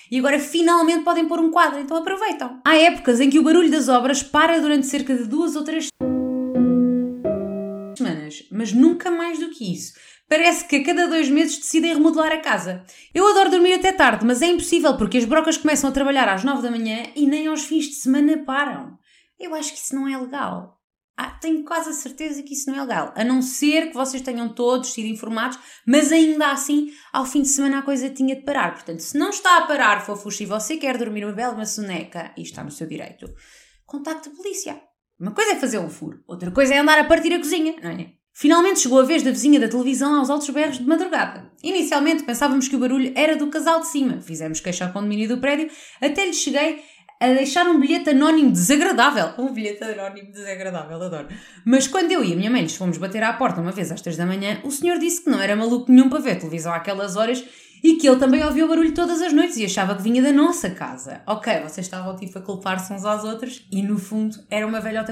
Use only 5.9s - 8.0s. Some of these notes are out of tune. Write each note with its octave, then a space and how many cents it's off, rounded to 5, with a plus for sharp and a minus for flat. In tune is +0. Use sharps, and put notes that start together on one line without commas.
C4 -35 D#4 +0
F3 +0 B3 +0
G3 +0 D#5 +35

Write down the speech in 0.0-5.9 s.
E agora finalmente podem pôr um quadro, então aproveitam. Há épocas em que o barulho das obras para durante cerca de duas ou três